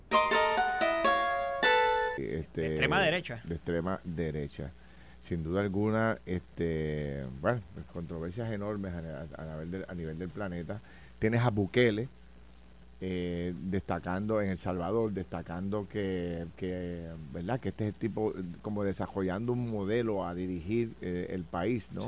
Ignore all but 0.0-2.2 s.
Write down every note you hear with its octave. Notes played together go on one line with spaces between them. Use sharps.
A#4 D#5 C6 D6
A4 A#4 D#5
F#5
E4 D#5
C#5 F5
A4 B4 A5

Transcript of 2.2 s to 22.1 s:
este, de extrema derecha. De extrema derecha. Sin duda alguna, este, bueno, controversias enormes a, nivel, del, a nivel del planeta. Tienes a Bukele, eh, destacando en El Salvador, destacando que, que, ¿verdad? que este es el tipo, como desarrollando un modelo a dirigir eh, el país, ¿no?